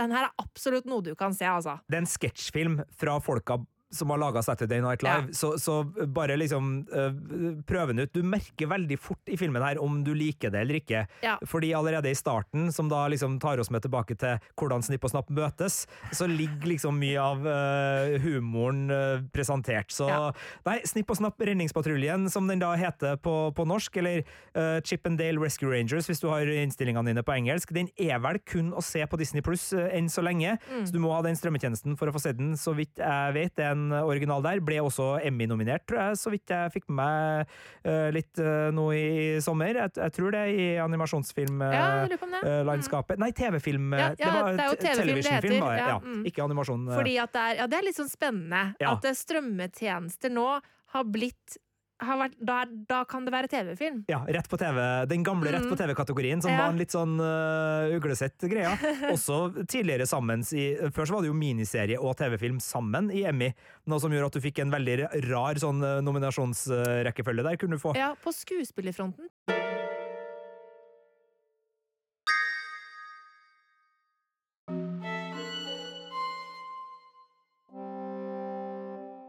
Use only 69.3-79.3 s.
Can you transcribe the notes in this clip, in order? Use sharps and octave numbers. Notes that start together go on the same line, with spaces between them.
A4 A#4 D5 E5
D#6 G6 G#6 A#6 C7 C#7
F3 C4 F#4
A4 E5
D4 A#4 F#6
B4 C#5 G#5
C6
G3 C4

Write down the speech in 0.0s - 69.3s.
den her er absolutt noe du kan se, altså. Det er en sketsjfilm fra folka som har laga Saturday Night Live, så, så bare liksom uh, prøv den ut. Du merker veldig fort i filmen her om du liker det eller ikke. Ja. Fordi allerede i starten, som da liksom tar oss med tilbake til hvordan Snipp og Snapp møtes, så ligger liksom mye av uh, humoren uh, presentert. Så Ja. nei, Snipp og Snapp Redningspatruljen, som den da heter på, på norsk, eller uh, Chip and Dale Rescue Rangers, hvis du har innstillingene dine på engelsk, den er vel kun å se på Disney Pluss enn så lenge, så du må ha den strømmetjenesten for å få se den, så vidt jeg vet. Det er en original der. Ble også Emmy-nominert, tror jeg, så vidt jeg fikk med meg uh, litt uh, nå i sommer. Jeg, jeg tror det i animasjonsfilm... Uh, Ja, det. eh, landskapet. Nei, TV-film. eh, Ja, ja, det er jo TV-film det heter. var det. Ja, mm. Ikke animasjon. eh. Fordi at det er, ja, det er litt sånn spennende at eh, strømmetjenester nå har blitt vært, da, da kan det være TV-film. Ja, rett på TV. Den gamle rett på TV-kategorien, som Mm. Ja. var en litt sånn uh, uglesett greia. Også tidligere sammen i Før så var det jo miniserie og TV-film sammen i Emmy, noe som gjorde at du fikk en veldig rar sånn uh, nominasjonsrekkefølge der. kunne du få. Ja, På skuespillerfronten